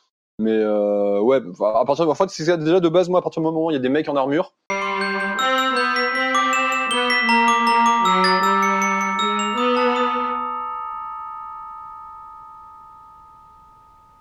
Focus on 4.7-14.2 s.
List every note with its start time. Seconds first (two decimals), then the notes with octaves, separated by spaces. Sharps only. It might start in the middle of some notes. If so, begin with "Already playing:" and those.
Already playing: G3 C7
4.82 C6
5.01 G6
5.20 G6
5.39 C4 E6
5.58 E6
5.77 B3 G6
5.96 B6
6.15 C4 B6
6.35 D6
6.53 E7
6.72 E7
6.91 B3 G7
7.10 B6
7.29 A#3 A#5
7.48 D6
7.67 A#3 A#5
7.86 D6
8.05 F#3 E6
8.24 A6
8.43 G3 E6
8.63 C#7
8.82 C#7
9.01 C#7
9.19 G#3 E6
9.39 F7
9.57 B3 D#6
9.77 A5
9.96 D#6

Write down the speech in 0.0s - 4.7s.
Mais euh, ouais, à partir de, en fait, c'est déjà de base, moi, à partir du moment où il y a des mecs en armure,